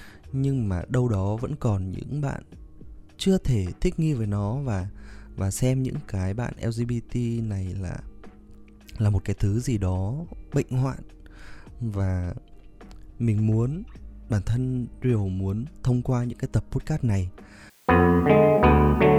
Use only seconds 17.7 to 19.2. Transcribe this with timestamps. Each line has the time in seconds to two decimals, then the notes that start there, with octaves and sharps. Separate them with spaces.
17.89 F2 B3
18.26 D3 G#3
18.63 D2 B3
19.00 D3 F#3 A3